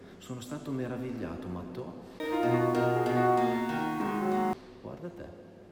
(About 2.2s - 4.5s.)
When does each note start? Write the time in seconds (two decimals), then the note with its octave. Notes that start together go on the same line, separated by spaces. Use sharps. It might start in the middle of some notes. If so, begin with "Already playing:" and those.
Already playing: D#4 A#4
2.32 F4
2.43 B2
2.54 F#4
2.74 B2 A#4
2.95 G#4
3.06 B2
3.17 F#4
3.37 A#3
3.69 D#3
4.00 D#3 G#3
4.21 F#3
4.31 A#3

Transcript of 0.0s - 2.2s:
Sono stato meravigliato, ma to,